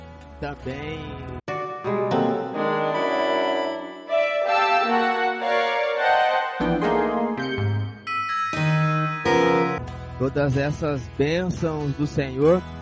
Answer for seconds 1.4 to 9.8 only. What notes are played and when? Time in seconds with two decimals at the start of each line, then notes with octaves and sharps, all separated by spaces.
1.48 F#4 D5
1.84 B2 G3 G#3
2.11 F#3 A#3 C4 A4
2.55 D#3 G#3 D4
2.94 F#2 E4 B5
4.09 D5 E5
4.47 G4 F5 A5 E6
4.85 A#3 F#4 F#5
5.41 A#4 C#5 D5 F5
5.97 C5 D#5 F#5 G5 A5
6.60 A#1 E3 F3 B3 D4 G5
6.82 A3 A#3 D#4 G#4 C6
7.37 C3 G6 C#7
7.58 G#2
8.07 E6 B6 D#7
8.29 E6 G#6 A#6
8.53 D#3 D#4 D#7
9.25 C#3 F3 B3 A#4